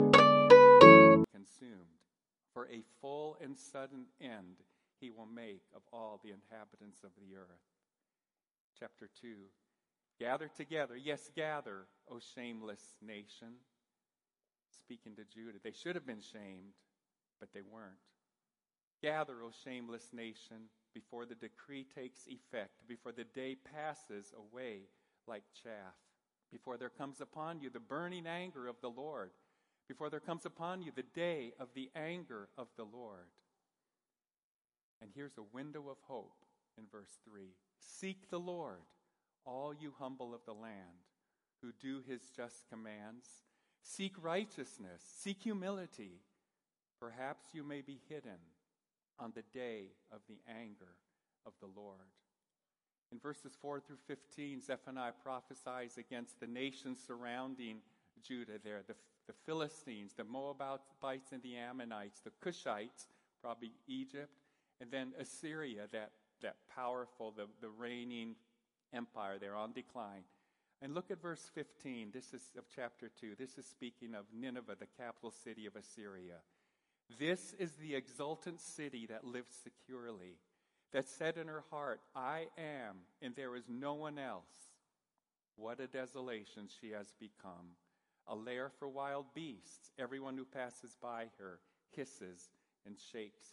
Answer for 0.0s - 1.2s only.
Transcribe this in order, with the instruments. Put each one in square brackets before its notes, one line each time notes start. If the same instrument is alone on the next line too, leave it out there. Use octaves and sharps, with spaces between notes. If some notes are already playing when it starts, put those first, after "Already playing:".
Already playing: [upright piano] D3 G#3 B3 D4 G#4
[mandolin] C#5
D5
B4
[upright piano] F#2 E3 A3 E4 A4 [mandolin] C#5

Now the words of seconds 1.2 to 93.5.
consumed. For a full and sudden end he will make of all the inhabitants of the earth. Chapter 2 Gather together, yes, gather, O shameless nation. Speaking to Judah, they should have been shamed, but they weren't. Gather, O shameless nation before the decree takes effect, before the day passes away like chaff, before there comes upon you the burning anger of the Lord, before there comes upon you the day of the anger of the Lord. And here's a window of hope in verse 3 Seek the Lord, all you humble of the land, who do his just commands. Seek righteousness, seek humility. Perhaps you may be hidden on the day of the anger of the Lord. In verses 4 through 15, Zephaniah prophesies against the nations surrounding Judah there the, the Philistines, the Moabites, and the Ammonites, the Cushites, probably Egypt, and then Assyria, that, that powerful, the, the reigning empire there on decline. And look at verse 15. This is of chapter 2. This is speaking of Nineveh, the capital city of Assyria. This is the exultant city that lives securely, that said in her heart, I am, and there is no one else. What a desolation she has become. A lair for wild beasts. Everyone who passes by her hisses and shakes